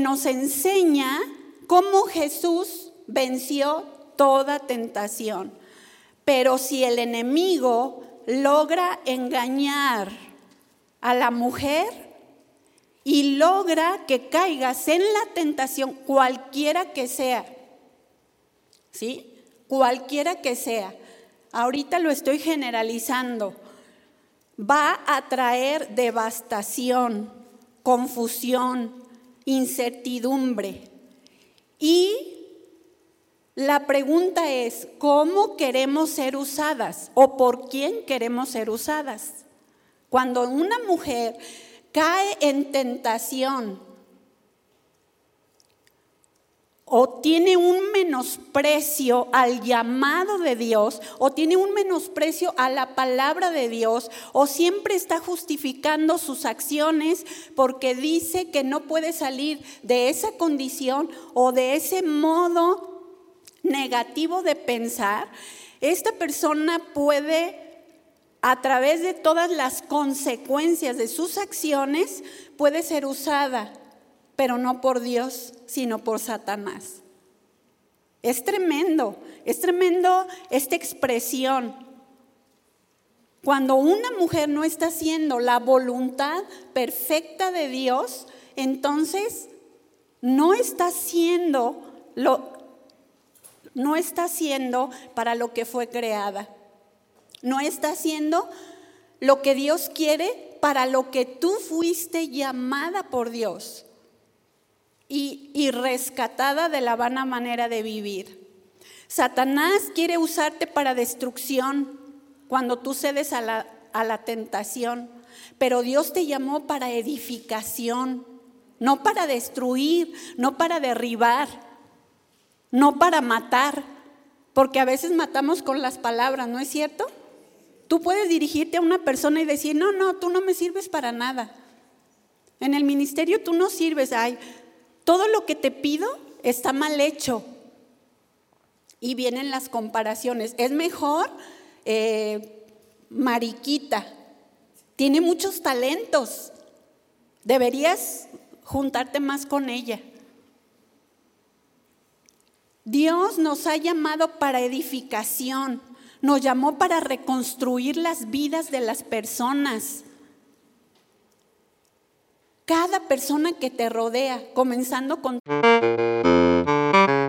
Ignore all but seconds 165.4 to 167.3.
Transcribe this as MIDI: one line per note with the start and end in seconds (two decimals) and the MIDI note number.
165.49 165.62 50
165.63 165.76 58
165.82 165.93 46
165.98 166.19 46
166.24 166.60 41
166.67 166.89 50
166.93 167.07 55
167.07 167.26 49